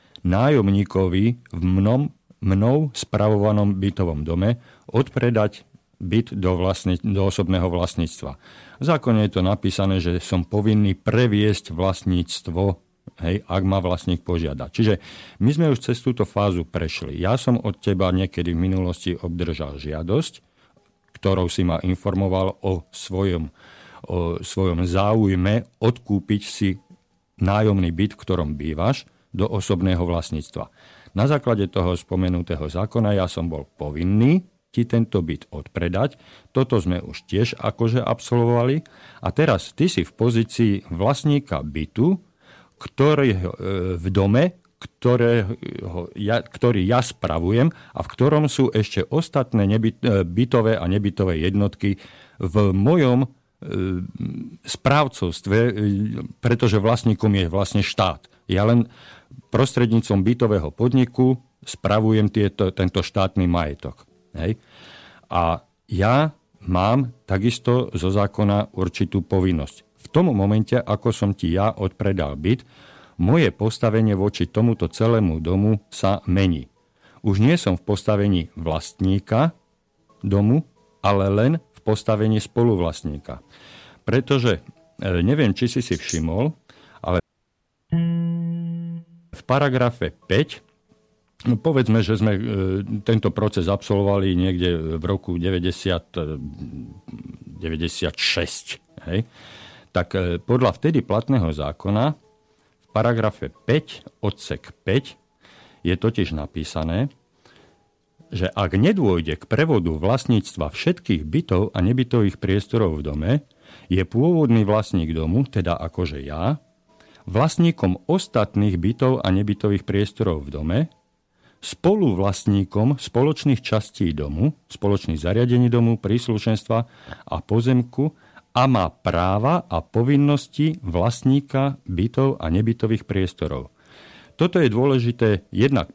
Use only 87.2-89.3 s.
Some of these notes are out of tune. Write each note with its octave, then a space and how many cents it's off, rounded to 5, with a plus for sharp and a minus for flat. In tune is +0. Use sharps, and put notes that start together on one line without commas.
E3 +40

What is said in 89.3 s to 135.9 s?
v paragrafe 5, no povedzme, že sme e, tento proces absolvovali niekde v roku 90, 96, e, hej, tak e, podľa vtedy platného zákona v paragrafe 5 odsek 5 je totiž napísané, že ak nedôjde k prevodu vlastníctva všetkých bytov a nebytových priestorov v dome, je pôvodný vlastník domu, teda akože ja, vlastníkom ostatných bytov a nebytových priestorov v dome, spoluvlastníkom spoločných častí domu, spoločných zariadení domu, príslušenstva a pozemku a má práva a povinnosti vlastníka bytov a nebytových priestorov. Toto je dôležité jednak